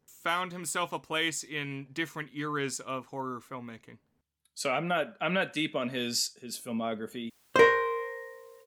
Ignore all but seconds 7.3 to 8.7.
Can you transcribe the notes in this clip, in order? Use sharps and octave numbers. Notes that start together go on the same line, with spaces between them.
A#4 C5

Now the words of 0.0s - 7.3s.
found himself a place in different eras of horror filmmaking. So I'm not I'm not deep on his his filmography.